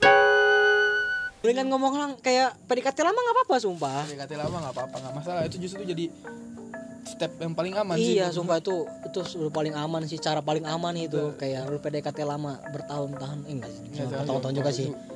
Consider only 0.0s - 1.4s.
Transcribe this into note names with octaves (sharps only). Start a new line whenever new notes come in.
G#4 B4 C#5 G5 F#6